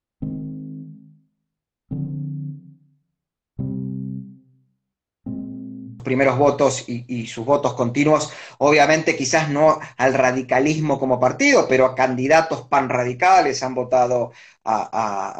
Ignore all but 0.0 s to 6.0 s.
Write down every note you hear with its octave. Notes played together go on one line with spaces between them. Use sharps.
D#3 G#3 C4
D3 F3 C4
C3 G3 C4
A#2 G#3 C4